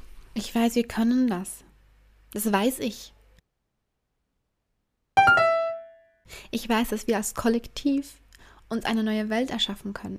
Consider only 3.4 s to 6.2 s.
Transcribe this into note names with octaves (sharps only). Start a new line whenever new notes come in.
G5
F6
E5